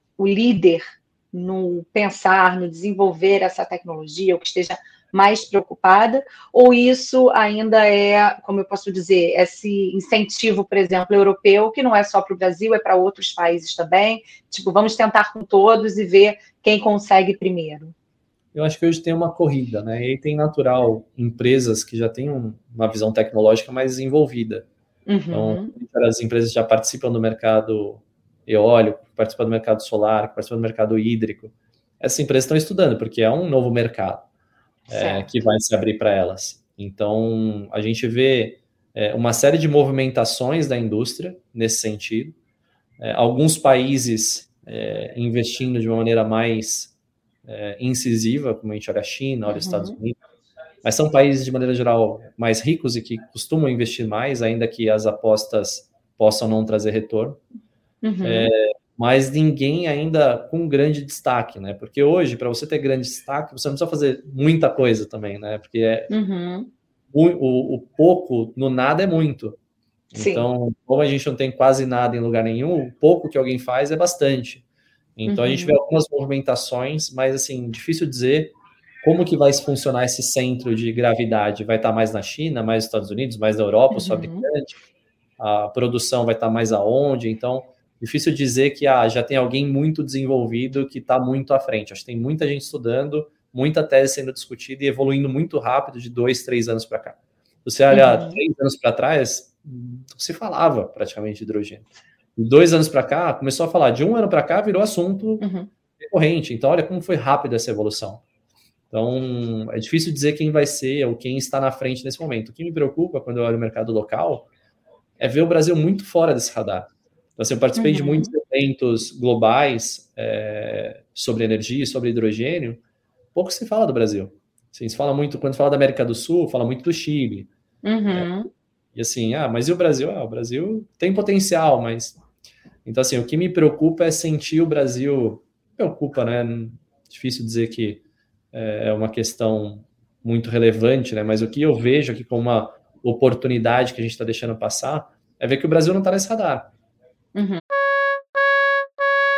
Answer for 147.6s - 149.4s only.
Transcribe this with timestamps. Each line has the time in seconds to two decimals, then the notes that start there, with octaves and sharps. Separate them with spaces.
147.71 C#5
148.36 C#5
149.00 C#5